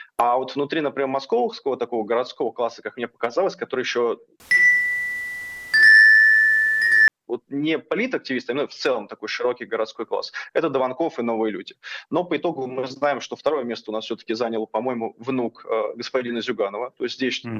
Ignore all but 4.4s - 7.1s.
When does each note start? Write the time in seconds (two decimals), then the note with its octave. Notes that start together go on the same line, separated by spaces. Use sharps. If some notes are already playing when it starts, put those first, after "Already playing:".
4.51 B6
5.74 A6
5.83 A#6
6.82 A#6
6.92 A6